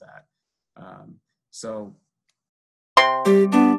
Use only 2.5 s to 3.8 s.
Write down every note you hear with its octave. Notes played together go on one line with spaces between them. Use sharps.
C3 C4 C6
G3 G4
B3 D4